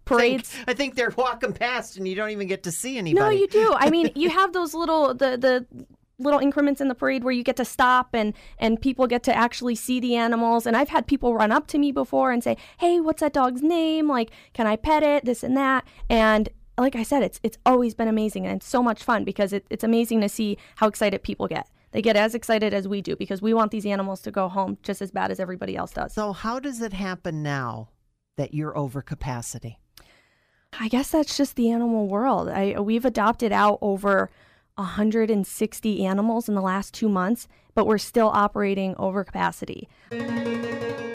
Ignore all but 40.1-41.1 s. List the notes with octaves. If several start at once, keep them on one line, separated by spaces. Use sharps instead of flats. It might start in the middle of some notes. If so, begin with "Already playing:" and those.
A#3
C#4
A#3
C#4
A#3
C#4
A#3
C#4
A#3
C#4
A#3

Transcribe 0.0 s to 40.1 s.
Parades. I think they're walking past and you don't even get to see anybody. No, you do. I mean, you have those little the the little increments in the parade where you get to stop and and people get to actually see the animals and I've had people run up to me before and say, "Hey, what's that dog's name? Like, can I pet it? This and that." And like I said, it's it's always been amazing and it's so much fun because it, it's amazing to see how excited people get. They get as excited as we do because we want these animals to go home just as bad as everybody else does. So how does it happen now that you're over capacity? I guess that's just the animal world. I, we've adopted out over 160 animals in the last two months, but we're still operating over capacity.